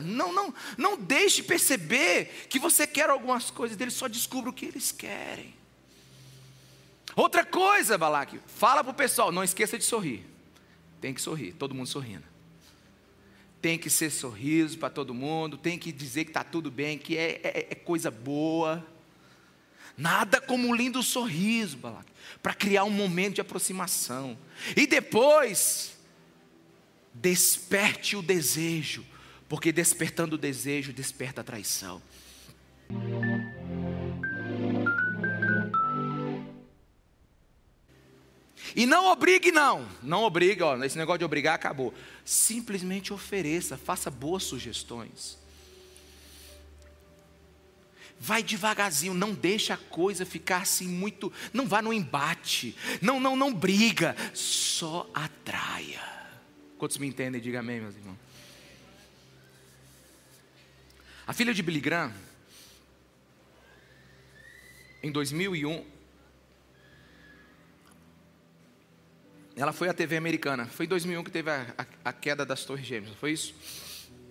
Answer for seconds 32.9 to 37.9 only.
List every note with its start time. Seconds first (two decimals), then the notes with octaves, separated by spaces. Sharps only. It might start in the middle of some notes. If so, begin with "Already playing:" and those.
Already playing: A#2 G3 A#3
33.23 A6
33.48 F2 C3 F3
34.23 A2 F#3 B3 D4 F4 G6
34.86 F6
34.98 A2 F3 G#3 F#6
35.24 G6
35.42 G6
35.48 F#6
35.74 D3 G3 B3 D4 E6